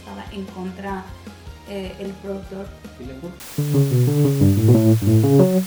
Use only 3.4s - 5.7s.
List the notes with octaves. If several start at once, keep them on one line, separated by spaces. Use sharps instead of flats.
D3
C#3
B2
D3
C#3
G2
A2
B2
A2
G2
A2
C#3
F#3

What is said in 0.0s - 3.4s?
estaba en contra eh, el productor Hillenburg.